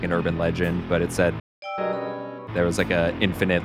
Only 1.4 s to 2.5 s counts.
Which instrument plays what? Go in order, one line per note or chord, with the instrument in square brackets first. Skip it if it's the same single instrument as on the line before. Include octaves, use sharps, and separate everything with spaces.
[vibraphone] D5 G5 E6
[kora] G2 B2 D#5 [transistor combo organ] F#3 G#4 A#4
[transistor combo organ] C#4 [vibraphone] B5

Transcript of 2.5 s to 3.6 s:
there was like a infinite